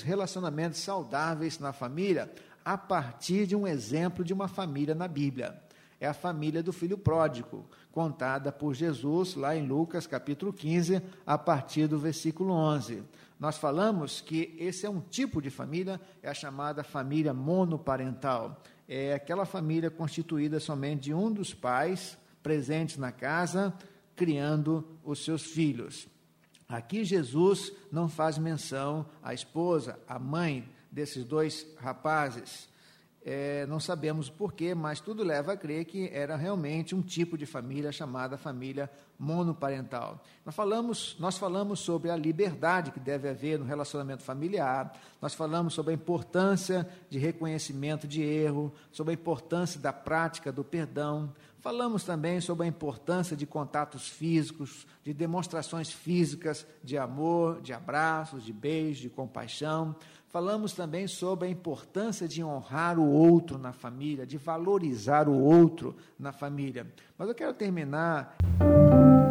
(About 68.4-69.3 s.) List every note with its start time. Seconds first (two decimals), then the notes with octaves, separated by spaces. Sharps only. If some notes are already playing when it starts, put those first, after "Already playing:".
Already playing: F2
68.61 D4
68.76 D3 G3
68.91 C4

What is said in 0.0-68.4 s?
relacionamentos saudáveis na família a partir de um exemplo de uma família na Bíblia. É a família do filho pródigo, contada por Jesus lá em Lucas capítulo 15, a partir do versículo 11. Nós falamos que esse é um tipo de família, é a chamada família monoparental. É aquela família constituída somente de um dos pais presentes na casa, criando os seus filhos. Aqui Jesus não faz menção à esposa, à mãe desses dois rapazes. É, não sabemos porquê, mas tudo leva a crer que era realmente um tipo de família chamada família monoparental. Nós falamos, nós falamos sobre a liberdade que deve haver no relacionamento familiar, nós falamos sobre a importância de reconhecimento de erro, sobre a importância da prática do perdão, falamos também sobre a importância de contatos físicos, de demonstrações físicas de amor, de abraços, de beijos, de compaixão. Falamos também sobre a importância de honrar o outro na família, de valorizar o outro na família. Mas eu quero terminar